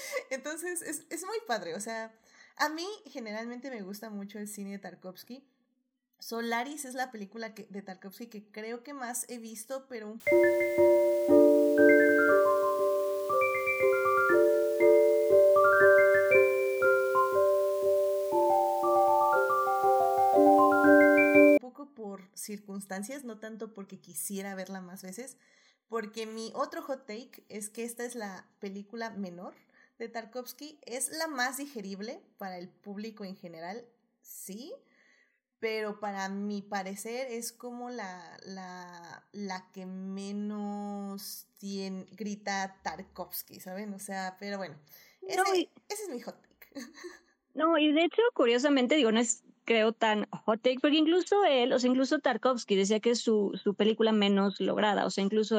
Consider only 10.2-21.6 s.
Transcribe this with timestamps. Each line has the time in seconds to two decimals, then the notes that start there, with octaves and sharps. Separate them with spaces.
10.27 F4 D5 C7
10.44 A6
10.60 C7
10.78 F4 D5
11.28 D4 F4 A4 D5
11.78 D4 F4 A4 D5 G6
11.89 C7
12.00 A6
12.09 G6
12.19 F6
12.28 G4 D5 D6
12.45 C6
12.63 C6
12.79 G4 D5
13.29 G4 C5 D6
13.41 D7
13.55 C7
13.67 D7
13.80 G4 C5 C7
13.93 F6
14.05 D6
14.17 F6
14.29 F4 A4 D5 A6
14.80 F4 A4 D5 C7
15.30 G4 D5
15.56 D6
15.64 F6
15.73 G6
15.80 G4 D5 A6
15.98 C7
16.14 A6
16.31 G4 C5 D7
16.81 G4 C5 F6
17.15 C6
17.32 G4 D5
17.82 G4 D5
18.32 F4 D5 A5
18.50 G5
18.83 F4 D5 D6
18.96 G5
19.08 A5
19.21 D6
19.33 G4 C5 F6
19.50 D6
19.67 G5
19.83 G4 C5 G5
20.00 F5
20.18 G5
20.33 D4 G4 D5 F5
20.46 G5
20.58 C6
20.72 F6
20.83 D4 G4 D5 G6
21.01 C7
21.17 D7
21.35 D4 G4 D5 D7